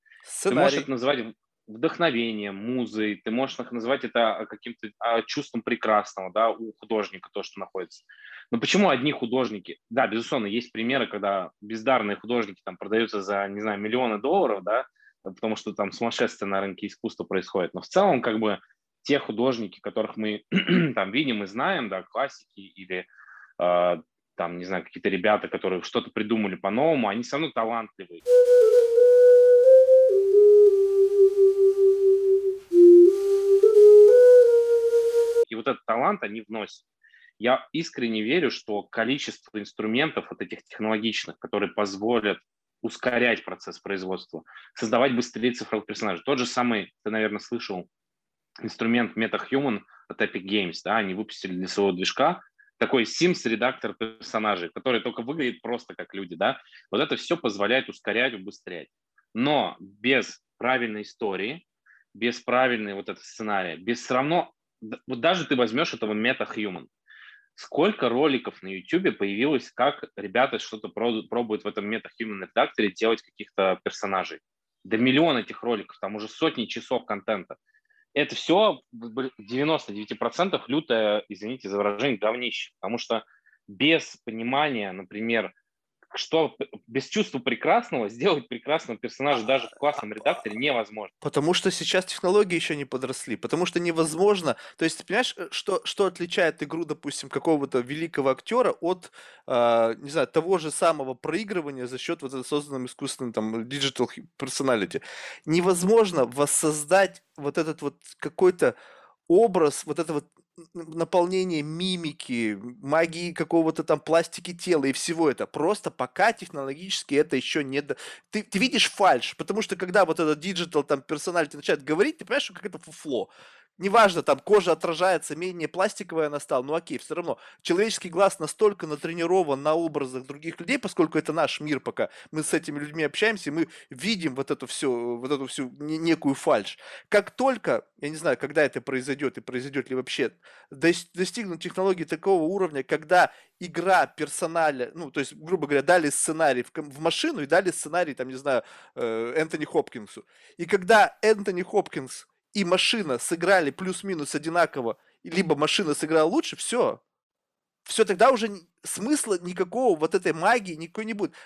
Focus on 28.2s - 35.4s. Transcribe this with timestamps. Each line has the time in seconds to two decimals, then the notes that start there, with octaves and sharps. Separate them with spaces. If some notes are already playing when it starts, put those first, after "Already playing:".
28.27 B4
28.45 B4
28.62 A4
28.71 B4
28.79 A#4
28.96 B4
29.64 C5
29.86 C5
30.09 G4
30.32 G#4
30.67 G4
32.72 F4
33.06 G4
33.63 A4
33.74 G#4
34.08 B4
34.42 A#4